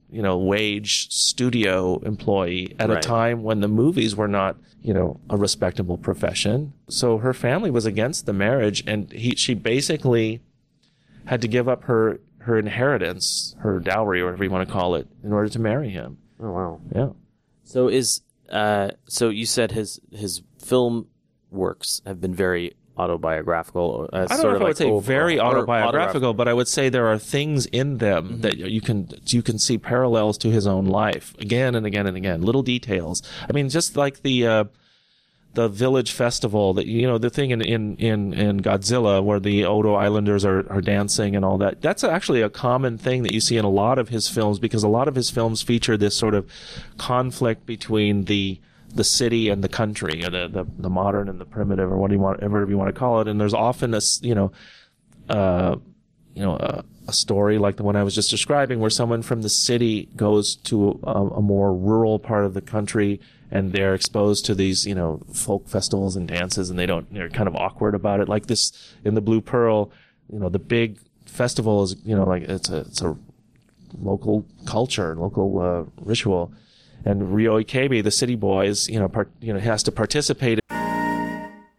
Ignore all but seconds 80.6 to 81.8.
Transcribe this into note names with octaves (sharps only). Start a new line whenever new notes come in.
A#1 G#3 D4 A#5